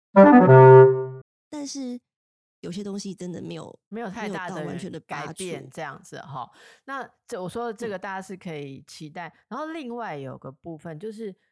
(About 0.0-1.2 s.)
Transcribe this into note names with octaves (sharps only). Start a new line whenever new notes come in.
G3
D4
B3
F#3
C3